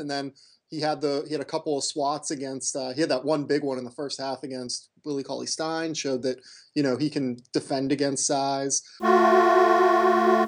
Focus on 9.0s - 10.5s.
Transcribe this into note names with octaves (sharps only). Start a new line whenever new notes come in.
A3 F4 F#4